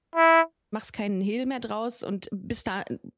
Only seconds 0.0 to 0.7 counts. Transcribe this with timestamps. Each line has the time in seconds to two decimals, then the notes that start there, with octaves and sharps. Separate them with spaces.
0.16 E4